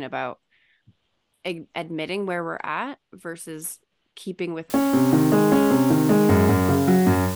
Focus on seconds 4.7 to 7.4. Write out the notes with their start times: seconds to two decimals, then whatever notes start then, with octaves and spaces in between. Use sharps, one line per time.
4.74 C#4
4.93 C3
5.13 D#3
5.32 G#3
5.52 C#4
5.71 C3
5.90 D#3
6.09 G#3
6.29 F#2
6.49 F#2
6.69 C#3
6.88 F#3
7.06 F#2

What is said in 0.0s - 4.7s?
about admitting where we're at versus keeping with